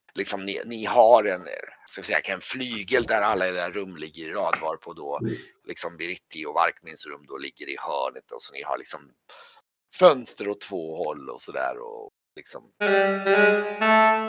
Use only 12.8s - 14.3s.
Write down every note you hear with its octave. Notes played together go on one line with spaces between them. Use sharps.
G#3
G3
G3
G#3
A3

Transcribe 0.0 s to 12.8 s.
liksom, ni, ni har en, ska vi säga, en flygel där alla era rum ligger i rad var på då liksom Biritti och Varkmins rum då ligger i hörnet och så ni har liksom fönster åt två håll och sådär och liksom,